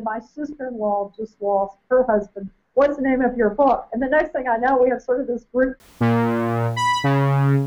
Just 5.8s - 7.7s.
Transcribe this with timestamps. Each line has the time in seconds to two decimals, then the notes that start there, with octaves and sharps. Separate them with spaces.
6.01 A#2
6.76 B5
7.04 C#3